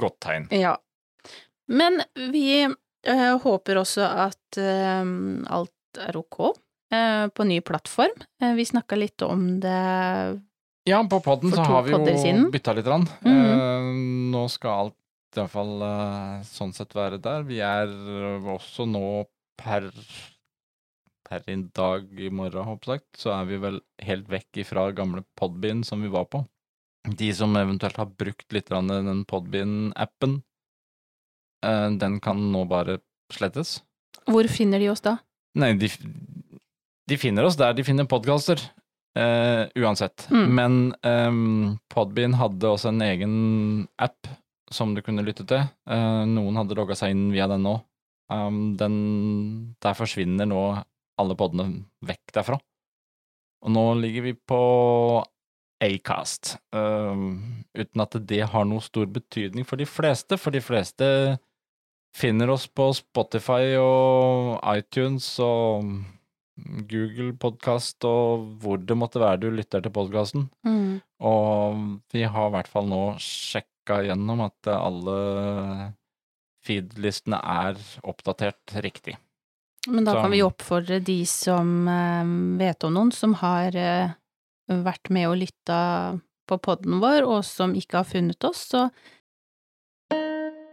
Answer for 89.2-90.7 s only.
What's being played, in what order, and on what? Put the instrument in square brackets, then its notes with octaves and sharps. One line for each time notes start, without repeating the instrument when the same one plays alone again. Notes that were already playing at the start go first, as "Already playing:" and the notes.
[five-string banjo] D#4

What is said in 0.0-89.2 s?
godt tegn. ja. Men vi eh, håper også at eh, alt er ok eh, på ny plattform. Vi snakka litt om det Ja, på podden så har vi jo bytta litt. Rann. Mhm. Eh, nå skal alt i hvert fall sånn sett være der. Vi er også nå per per i dag i morgen, håper så er vi vel helt vekk ifra gamle Podbean som vi var på. De som eventuelt har brukt litt den Podbean-appen, den kan nå bare slettes. Hvor finner de oss da? Nei, de, de finner oss der de finner podkaster, Uh, uansett. Mm. Men um, Podbean hadde også en egen app som du kunne lytte til. Uh, noen hadde logga seg inn via den nå. Um, den, der forsvinner nå alle podene vekk derfra. Og nå ligger vi på Acast, um, uten at det har noe stor betydning for de fleste, for de fleste finner oss på Spotify og iTunes og Google podkast og hvor det måtte være du lytter til podkasten. Mm. Og vi har i hvert fall nå sjekka gjennom at alle feed-listene er oppdatert riktig. Men da Så- kan vi oppfordre de som eh, vet om noen som har eh, vært med og lytta på podden vår, og som ikke har funnet oss, så